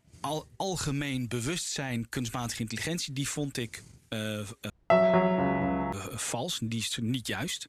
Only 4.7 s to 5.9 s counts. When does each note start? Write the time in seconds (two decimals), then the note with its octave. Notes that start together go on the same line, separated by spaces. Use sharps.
4.90 F#3 E5
5.13 F#3
5.38 C#2
5.61 C#2